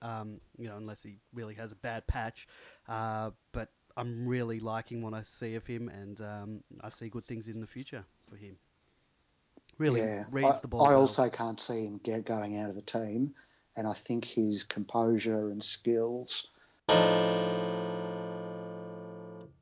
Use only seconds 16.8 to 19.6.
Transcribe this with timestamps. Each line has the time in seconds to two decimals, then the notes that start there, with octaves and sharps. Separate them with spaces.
16.89 A2 F3 D4 D#4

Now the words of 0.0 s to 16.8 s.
Um, you know, unless he really has a bad patch. Uh, but I'm really liking what I see of him, and um, I see good things in the future for him. Really yeah. reads I, the ball. I well. also can't see him get going out of the team, and I think his composure and skills